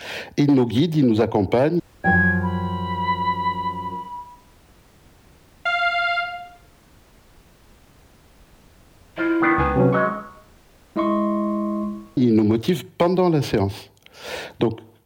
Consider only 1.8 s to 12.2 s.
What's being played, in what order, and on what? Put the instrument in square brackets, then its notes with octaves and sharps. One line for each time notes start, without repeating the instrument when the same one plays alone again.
[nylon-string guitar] F#2 F3 G5 [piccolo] G#6
[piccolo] B5
[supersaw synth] F5
[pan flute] E4 [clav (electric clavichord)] F4 C5 D#5
[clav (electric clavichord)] D#3 B3 D4
[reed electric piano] C#2 G#5 [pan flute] B4
[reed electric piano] C3 F#3 C#4
[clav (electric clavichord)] F#3 G#3 [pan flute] D#5 [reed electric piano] C#6
[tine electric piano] G#3 E4 D#5 C6 C#6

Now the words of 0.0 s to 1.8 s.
il nous guide, il nous accompagne,